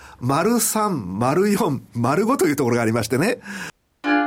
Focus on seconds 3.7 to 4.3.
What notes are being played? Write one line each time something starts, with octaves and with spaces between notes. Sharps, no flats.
D4 F4 G#4